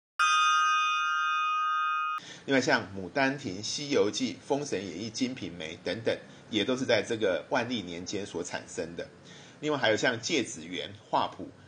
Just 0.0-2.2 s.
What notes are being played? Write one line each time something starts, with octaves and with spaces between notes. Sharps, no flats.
D#6 F6 G6 D#7